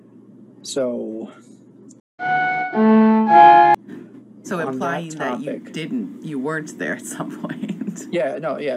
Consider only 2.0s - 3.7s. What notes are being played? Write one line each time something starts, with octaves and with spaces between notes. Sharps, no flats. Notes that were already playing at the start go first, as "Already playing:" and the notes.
F#5
A3
F4 G#5